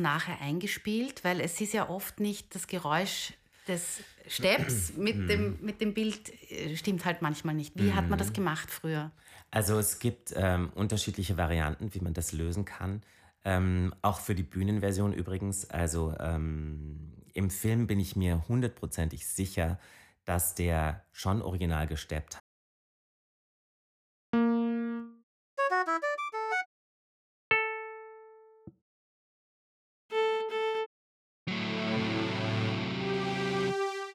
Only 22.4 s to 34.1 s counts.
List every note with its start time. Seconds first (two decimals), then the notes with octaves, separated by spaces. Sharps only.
24.33 A#3
25.58 C#5
25.71 F#4
25.87 E4
26.03 D5
26.18 D6
26.33 A4
26.51 F#5
27.51 A4
30.11 A4
30.50 A4
31.48 A2 F#3 A3
31.96 C3 F#3
32.91 G4